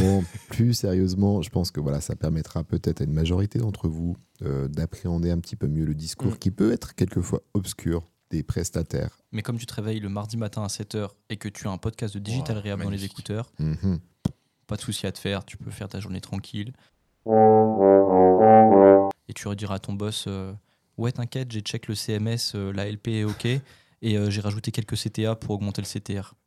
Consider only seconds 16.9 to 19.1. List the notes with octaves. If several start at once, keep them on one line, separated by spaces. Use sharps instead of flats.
A2
G2
F#2
A2
G2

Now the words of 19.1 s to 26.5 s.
et tu rediras à ton boss euh, Ouais, t'inquiète, j'ai check le CMS, euh, la LP est OK et euh, j'ai rajouté quelques CTA pour augmenter le CTR.